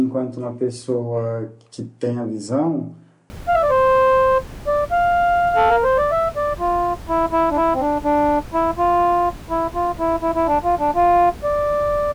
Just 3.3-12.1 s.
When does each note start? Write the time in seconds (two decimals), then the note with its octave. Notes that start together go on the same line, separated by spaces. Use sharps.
3.48 F5
3.55 E5
3.63 D5
3.70 C5
4.67 D5
4.91 F5
5.56 A4
5.70 A#4
5.84 C5
5.97 D5
6.11 E5
6.36 D5
6.59 F4
7.09 E4
7.32 E4
7.51 D4
7.57 E4
7.74 C4
7.81 D4
8.05 D4
8.54 E4
8.78 F4
9.50 E4
9.75 F4
9.99 E4
10.22 E4
10.35 E4
10.47 D4
10.64 F4
10.80 D4
10.95 F4
11.44 D5